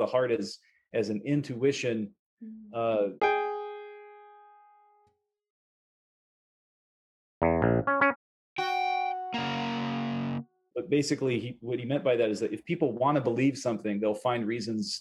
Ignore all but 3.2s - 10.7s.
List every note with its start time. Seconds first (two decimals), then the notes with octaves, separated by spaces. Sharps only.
3.22 G#4 G5
7.42 E2
7.62 A#1
7.87 C#4
8.01 C#4
8.58 F#4 G5
9.34 C#3 A#3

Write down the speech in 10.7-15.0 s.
but basically, he, what he meant by that is that if people want to believe something, they'll find reasons